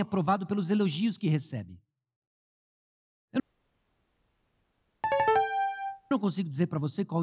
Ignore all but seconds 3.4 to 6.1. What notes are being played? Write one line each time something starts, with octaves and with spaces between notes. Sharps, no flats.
A5
C#5
A5
A4
G5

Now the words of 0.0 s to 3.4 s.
provado pelos elogios que recebe. Eu